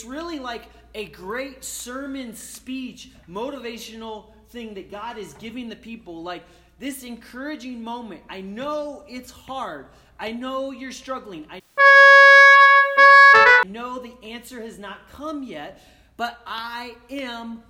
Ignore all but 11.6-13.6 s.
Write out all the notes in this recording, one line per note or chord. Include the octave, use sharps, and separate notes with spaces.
C#5
C#5
A4
B4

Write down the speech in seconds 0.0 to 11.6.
really like a great sermon speech, motivational thing that God is giving the people. Like, this encouraging moment. I know it's hard. I know you're struggling. I